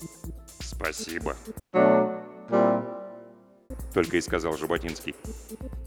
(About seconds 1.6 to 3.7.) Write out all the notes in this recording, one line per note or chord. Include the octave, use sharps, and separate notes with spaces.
B2 F#3 A3 D4
A#2 G3 C4 E4